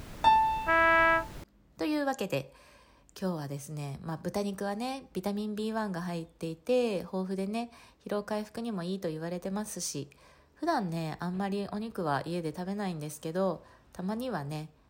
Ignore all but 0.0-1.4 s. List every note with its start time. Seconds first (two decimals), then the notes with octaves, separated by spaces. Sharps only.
0.24 A5
0.68 E4